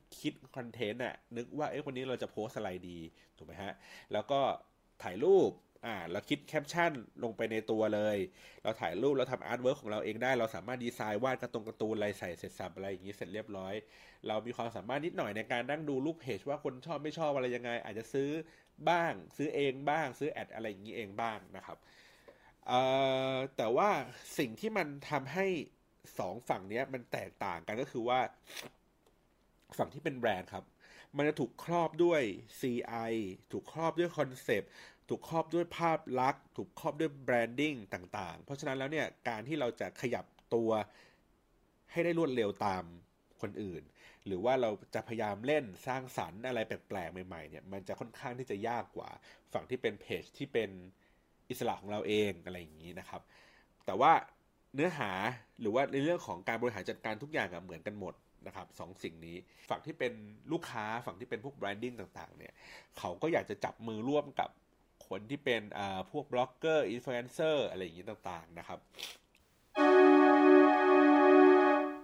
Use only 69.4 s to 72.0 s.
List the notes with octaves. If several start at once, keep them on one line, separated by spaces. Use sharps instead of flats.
D4 F#4 D#5 G#5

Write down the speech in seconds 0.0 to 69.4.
คิดคอนเทนต์อะนึกว่าเอ้วันนี้เราจะโพสต์อะไรดีถูกไหมฮะแล้วก็ถ่ายรูปอ่าเราคิดแคปชั่นลงไปในตัวเลย เราถ่ายรูปเราทำ artwork ของเราเองได้ เราสามารถดีไซน์วาดกระตงกระตูนอะไรใส่เสร็จสรรพอะไรอย่างนี้เสร็จเรียบร้อย เรามีความสามารถนิดหน่อยในการนั่งดูรูปเพจว่าคนชอบไม่ชอบอะไรยังไง อาจจะซื้อ บ้าง ซื้อเองบ้าง ซื้อ ad อะไรอย่างนี้เองบ้างนะครับ เอ่อแต่ว่าสิ่งที่มันทำให้สองฝั่งนี้มันแตกต่างกันก็คือว่าฝั่งที่เป็นแบรนด์ครับมันจะถูกครอบด้วย CI ถูกครอบด้วย concept ถูกครอบด้วยภาพลักษณ์ถูกครอบด้วย branding ต่าง ๆ เพราะฉะนั้นแล้วเนี่ยการที่เราจะขยับตัว ให้ได้รวดเร็วตามคนอื่นหรือว่าเราจะพยายามเล่นสร้างสรรค์อะไรแปลกๆใหม่ๆเนี่ยมันจะค่อนข้างที่จะยากกว่าฝั่งที่เป็นเพจที่เป็นอิสระของเราเองอะไรอย่างนี้นะครับแต่ว่าเนื้อหาหรือว่าในเรื่องของการบริหารจัดการทุกอย่างเหมือนกันหมดนะครับสองสิ่งนี้ฝั่งที่เป็น ลูกค้าฝั่งที่เป็นพวก branding ต่างๆเนี่ย เขาก็อยากจะจับมือร่วมกับคนที่เป็น พวก blogger influencer อะไรอย่างนี้ต่างๆนะครับ